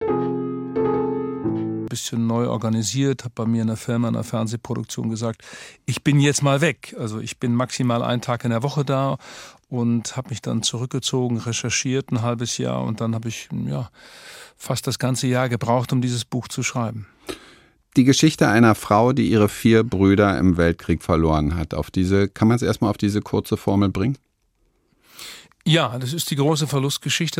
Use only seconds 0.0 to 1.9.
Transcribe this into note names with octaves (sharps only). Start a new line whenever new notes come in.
A4
C3 F3 G#4
C3 F3 A4
G#4
A4
A2 E3